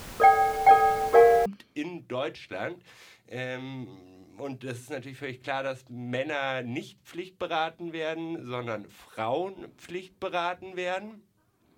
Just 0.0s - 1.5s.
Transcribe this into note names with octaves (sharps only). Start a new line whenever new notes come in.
A4 D5 G5
A4 D5 G5
G4 A#4 D5 F5 G#5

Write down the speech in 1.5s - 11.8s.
gibt in Deutschland. Ähm, und es ist natürlich völlig klar, dass Männer nicht pflichtberaten werden, sondern Frauen pflichtberaten werden.